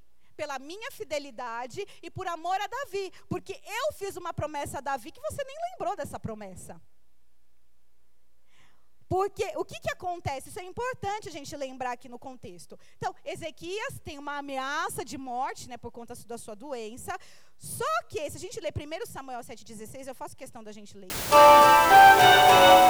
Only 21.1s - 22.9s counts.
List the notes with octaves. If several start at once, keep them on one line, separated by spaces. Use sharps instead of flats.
C4 E4 A4 D5
C4 E4 A4
A2 E3 G3 G5
A2 E3 G3 F#5
F#3 A#3 C#4 E4 F#5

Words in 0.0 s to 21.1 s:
pela minha fidelidade e por amor a Davi, porque eu fiz uma promessa a Davi que você nem lembrou dessa promessa. Porque o que, que acontece? Isso é importante a gente lembrar aqui no contexto. Então, Ezequias tem uma ameaça de morte, né, por conta da sua doença. Só que, se a gente ler 1 Samuel 7,16, eu faço questão da gente ler